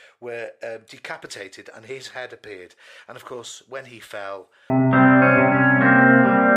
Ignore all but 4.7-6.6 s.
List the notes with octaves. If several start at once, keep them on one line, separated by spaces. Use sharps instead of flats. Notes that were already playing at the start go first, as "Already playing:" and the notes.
Already playing: C3
G3 C4
C#4
C3
C#4
A#3 C4
G3